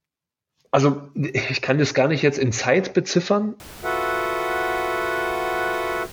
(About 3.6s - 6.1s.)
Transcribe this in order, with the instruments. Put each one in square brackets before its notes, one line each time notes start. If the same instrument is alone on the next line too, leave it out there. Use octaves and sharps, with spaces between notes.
[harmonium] F4 F#4 A4 B4 E5 F#5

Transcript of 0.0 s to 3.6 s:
also ich kann das gar nicht jetzt in Zeit beziffern.